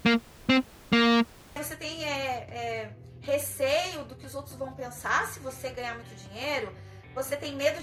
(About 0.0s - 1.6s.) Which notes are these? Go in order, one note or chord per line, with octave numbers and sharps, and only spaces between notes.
A#3
C4
A#3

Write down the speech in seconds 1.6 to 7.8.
você tem é, é, receio do que os outros vão pensar se você ganhar muito dinheiro, você tem medo